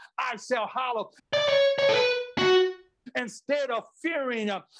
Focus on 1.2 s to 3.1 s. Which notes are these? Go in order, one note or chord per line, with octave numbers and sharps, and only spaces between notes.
D5
C#5
C#5
A4
B4
F#4